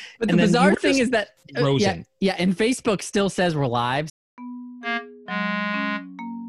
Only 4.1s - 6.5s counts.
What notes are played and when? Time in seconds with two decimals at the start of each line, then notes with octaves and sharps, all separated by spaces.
4.38 B3
4.83 A#3 G#4
5.28 F#3 G#3
5.74 C#4
6.19 A#3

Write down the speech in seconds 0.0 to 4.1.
But And the bizarre thing is that uh, yeah, frozen. yeah, and Facebook still says we're live.